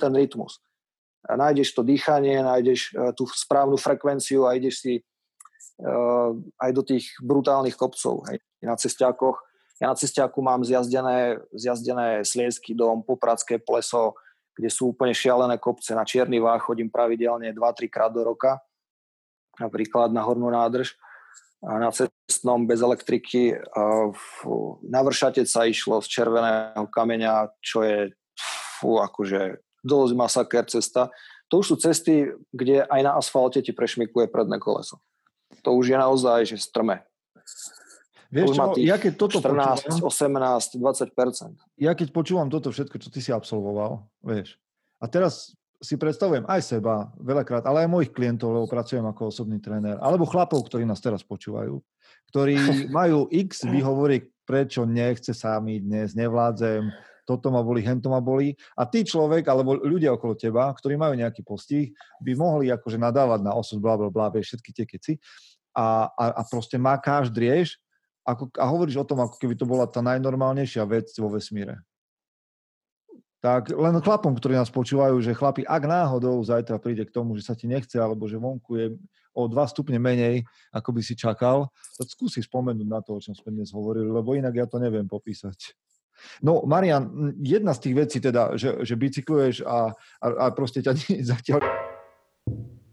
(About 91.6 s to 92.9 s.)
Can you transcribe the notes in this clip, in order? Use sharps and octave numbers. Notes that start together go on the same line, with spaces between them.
G#4 A#4 C5 C#5 D#5 E5